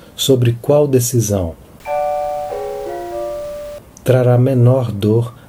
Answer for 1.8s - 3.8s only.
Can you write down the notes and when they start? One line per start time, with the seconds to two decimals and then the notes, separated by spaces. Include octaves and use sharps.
1.85 D5 F#5 A5 D7
2.49 G#4 B4 C#5 G5
2.86 F4 F5
3.12 D5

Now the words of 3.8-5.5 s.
trará menor dor